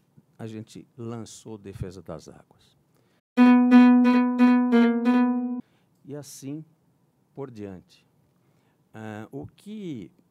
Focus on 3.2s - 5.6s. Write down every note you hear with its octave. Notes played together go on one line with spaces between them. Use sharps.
B3
B3
B3
B3
A#3
B3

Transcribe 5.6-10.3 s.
E assim por diante. Uh, o que